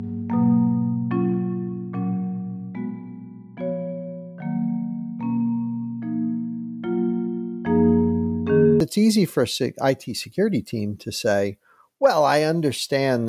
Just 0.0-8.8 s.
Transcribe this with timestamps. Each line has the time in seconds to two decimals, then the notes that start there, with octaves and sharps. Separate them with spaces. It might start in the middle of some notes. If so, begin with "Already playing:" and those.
Already playing: G#2 F#3 A#3
0.30 B2 F#3 A#3
1.11 F#3 C#4 F4
1.93 A#2 F#3 C#4
2.75 G#3 B3 F#4
3.57 F3 B3 F#4 C#5
4.38 D#3 F#3 A#3
5.19 B2 A#3 C#4
6.02 F3 A#3 D#4
6.84 F#3 A#3 F4
7.65 F#2 F3 A#3 D#4 G#4
8.47 D#3 A#3 C#4 G#4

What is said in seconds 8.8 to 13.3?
it's easy for a IT security team to say, well, I understand